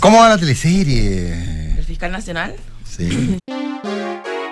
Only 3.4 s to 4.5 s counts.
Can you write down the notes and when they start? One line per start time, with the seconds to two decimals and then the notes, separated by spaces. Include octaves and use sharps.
3.48 C4 D4
3.84 G#3 F4 G4 C#5
4.24 C#4 E4 F#4 G#4 A#4 C#5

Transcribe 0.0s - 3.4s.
¿Cómo va la teleserie? El fiscal nacional Sí.